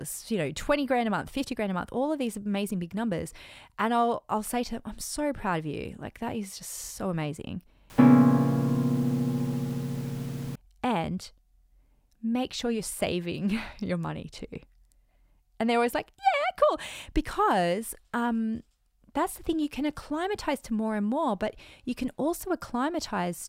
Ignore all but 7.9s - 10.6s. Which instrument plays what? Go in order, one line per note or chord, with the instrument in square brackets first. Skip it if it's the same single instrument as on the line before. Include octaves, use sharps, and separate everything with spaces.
[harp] A#2 C#3 F3 B3 C#4 E4